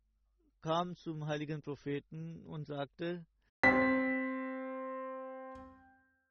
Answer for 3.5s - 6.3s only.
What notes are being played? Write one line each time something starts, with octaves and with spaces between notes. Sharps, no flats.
C4 B6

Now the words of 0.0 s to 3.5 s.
kam zum heiligen Propheten und sagte,